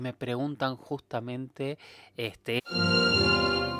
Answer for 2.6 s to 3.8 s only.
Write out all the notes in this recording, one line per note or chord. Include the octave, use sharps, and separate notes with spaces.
G2 F3 A#3 F6
E2 C3 G3 C#4 F4